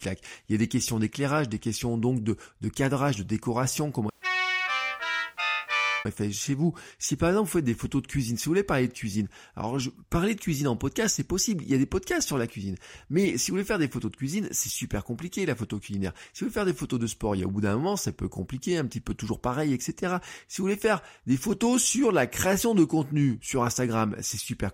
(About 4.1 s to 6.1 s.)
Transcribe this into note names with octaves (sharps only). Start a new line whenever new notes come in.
F#4
C4 D5
E4 A#4
A3 B3 D5 F5 A5 D#6
C4 A4 B4 D5